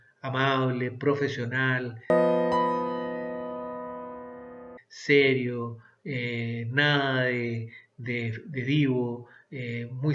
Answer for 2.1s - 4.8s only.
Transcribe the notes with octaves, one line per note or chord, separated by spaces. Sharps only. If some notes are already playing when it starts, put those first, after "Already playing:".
Already playing: F3 B3 D#5
B5